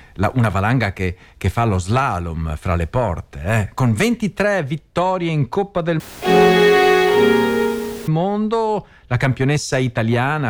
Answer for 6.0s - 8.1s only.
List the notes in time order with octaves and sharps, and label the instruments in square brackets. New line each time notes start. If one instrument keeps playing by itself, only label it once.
[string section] F3 A3 C#4 F#4 G#4
A#2 G3 C4 G#4 A#4